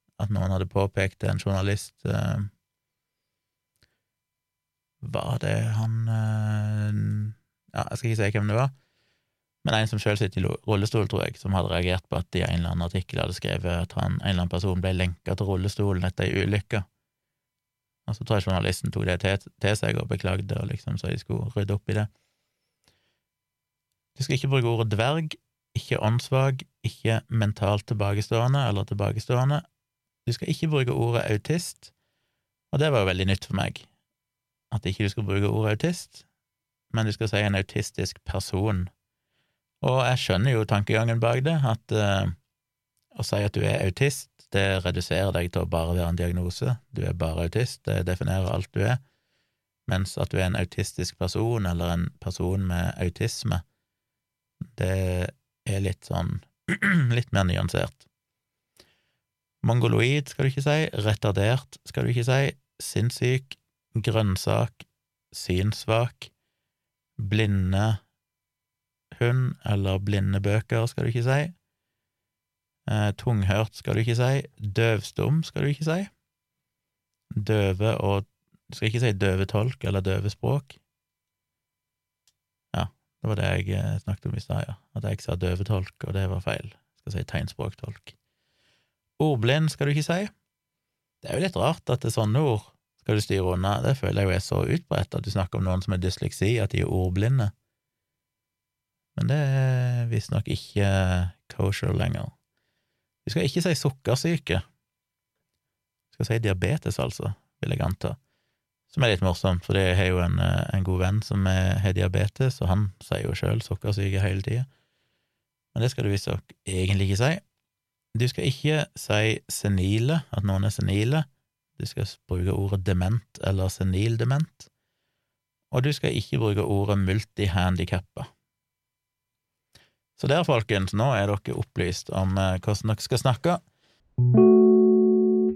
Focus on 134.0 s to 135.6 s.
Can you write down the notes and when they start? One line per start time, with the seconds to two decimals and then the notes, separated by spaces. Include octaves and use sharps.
134.18 B2
134.34 A3 F#4